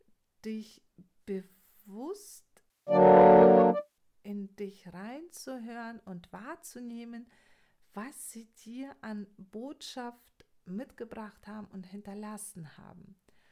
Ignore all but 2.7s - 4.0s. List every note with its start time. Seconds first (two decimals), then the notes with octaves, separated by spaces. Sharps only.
2.89 D3 F#3 A#3 D4 D5
3.15 B4
3.39 A#4
3.57 C#5
3.73 D5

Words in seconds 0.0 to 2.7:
dich bewusst